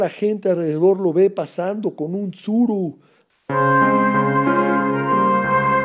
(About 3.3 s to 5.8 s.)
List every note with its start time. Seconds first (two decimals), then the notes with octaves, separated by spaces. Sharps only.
3.49 C#3 C5
3.81 G#3 C4
4.14 C#3
4.46 G#3 C#4 F4
4.79 C#3 C5
4.92 A#4
5.04 C5
5.11 G3 A#3
5.44 C#2